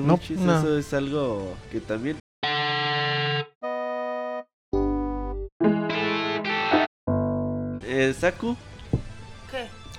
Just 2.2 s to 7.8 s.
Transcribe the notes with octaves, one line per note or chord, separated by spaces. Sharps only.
A4 F#5
B3 D#5
G1 B3 D4 G4
E3 G#3
E4 A4
G4 A4
D#4 E5 F#5
G1